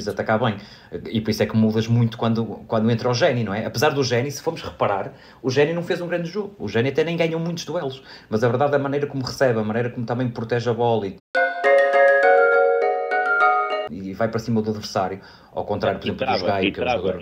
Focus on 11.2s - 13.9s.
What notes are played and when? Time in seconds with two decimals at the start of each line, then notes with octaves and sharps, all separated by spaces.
11.35 C5 F5 F#6
11.64 G#4 C#5 F5 A#6
11.78 A#6
11.93 G#4 C#5 F5 G#6
12.08 G#6
12.23 A#4 C#5 F#5 F#6
12.38 F6
12.52 A#4 C#5 F#5
12.82 G#4 D#5 F#5
13.11 G#4 D#5 F#5 F#6
13.26 F6
13.40 G#4 D#5 F#5 D#6
13.70 G#4 D#5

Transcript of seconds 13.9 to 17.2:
e vai para cima do adversário, ao contrário, por exemplo, do Gai, que é um jogador...